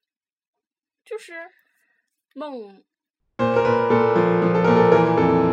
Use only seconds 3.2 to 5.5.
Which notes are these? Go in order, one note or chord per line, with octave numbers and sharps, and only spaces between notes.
A#2 C5
A#4
A#2 B4
A#2 A4
F3
F3
A4
A#2 A#4
A4
E3 A#4
F2 A4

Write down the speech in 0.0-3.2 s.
就是梦，